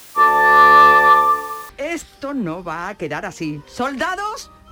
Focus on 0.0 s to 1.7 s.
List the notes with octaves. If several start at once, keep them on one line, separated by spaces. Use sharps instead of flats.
D2 A5 D6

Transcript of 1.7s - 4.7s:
Esto no va a quedar así. Soldados,